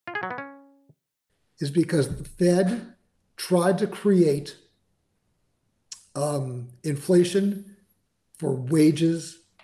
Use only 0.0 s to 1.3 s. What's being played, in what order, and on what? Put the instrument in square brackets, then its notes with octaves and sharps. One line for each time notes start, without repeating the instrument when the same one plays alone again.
[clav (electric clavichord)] F4
G#4
F#3
B3
C#4